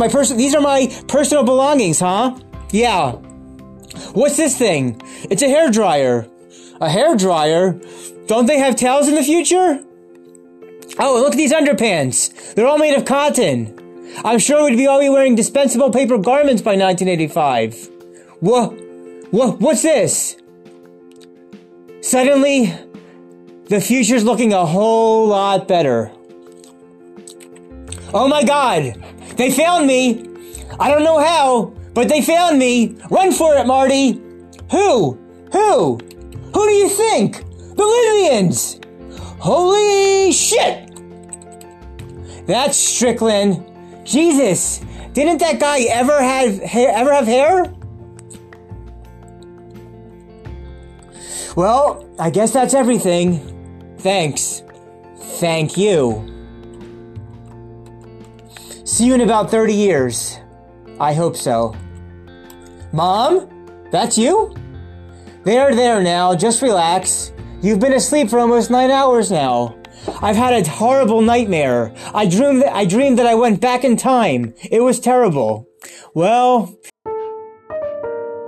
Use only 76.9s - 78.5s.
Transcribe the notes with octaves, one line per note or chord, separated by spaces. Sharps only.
A4
D#5
D5
A#4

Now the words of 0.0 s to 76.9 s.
My person, these are my personal belongings, huh? Yeah. What's this thing? It's a hair dryer. A hair dryer? Don't they have tails in the future? Oh, look at these underpants. They're all made of cotton. I'm sure we'd be all be wearing dispensable paper garments by 1985. What? What? What's this? Suddenly, the future's looking a whole lot better. Oh my god! They found me! I don't know how, but they found me! Run for it, Marty! Who? Who? Who do you think? The Libyans! Holy shit! That's Strickland. Jesus, didn't that guy ever have ever have hair? Well, I guess that's everything. Thanks. Thank you. See you in about 30 years. I hope so. Mom? That's you? There, there now. Just relax. You've been asleep for almost nine hours now. I've had a horrible nightmare. I dreamed that I dreamed that I went back in time. It was terrible. Well,